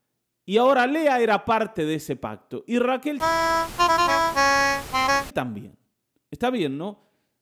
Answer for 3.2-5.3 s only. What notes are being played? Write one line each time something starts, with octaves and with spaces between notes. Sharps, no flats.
E4
F4
E4
F4
C#4 E4
C#4
C4
C#4